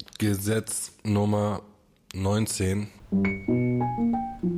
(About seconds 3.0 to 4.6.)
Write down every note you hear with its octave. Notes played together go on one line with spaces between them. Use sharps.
G2
C#7
B2
G#5
A#3
G5
F3